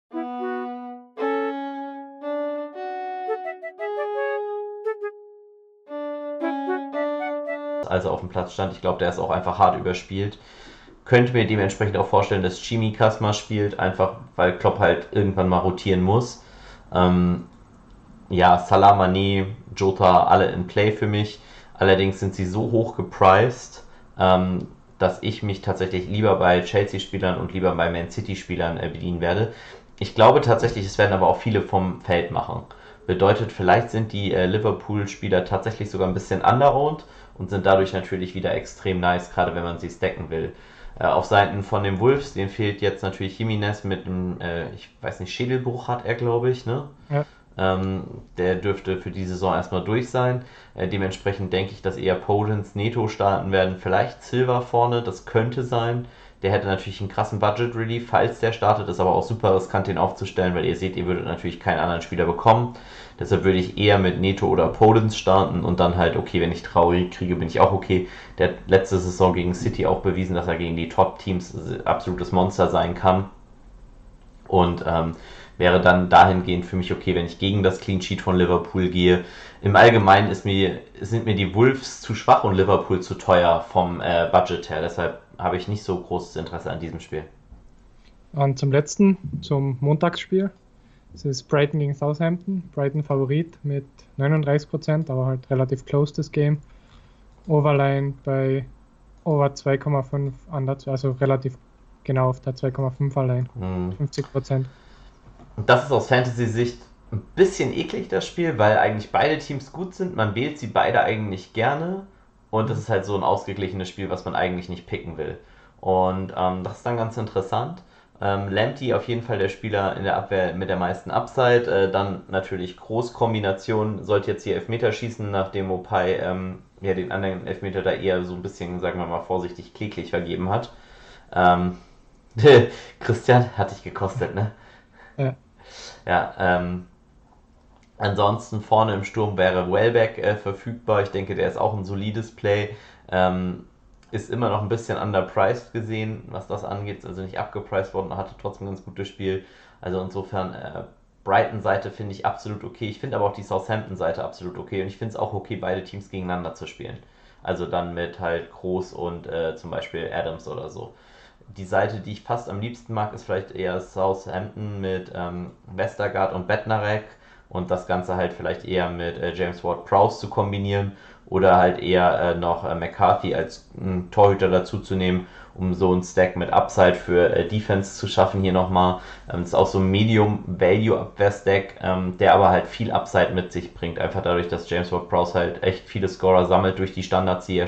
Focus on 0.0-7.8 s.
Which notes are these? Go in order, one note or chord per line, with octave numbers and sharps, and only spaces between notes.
B3 E4
F#4
C#4 A4
D4
F#4
A4
E5
E5
G#4 E5
D5
C#5
A4
G#4
D4
C#4 E4
F#4
D4 E5
F#5
D4 E5